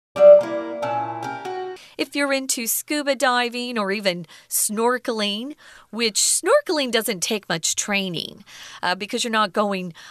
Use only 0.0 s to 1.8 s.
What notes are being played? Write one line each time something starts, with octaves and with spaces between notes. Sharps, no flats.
F#3 G3 D5
A#3 E4
A#2 C#4 E4 A5
G4 A#4
F#4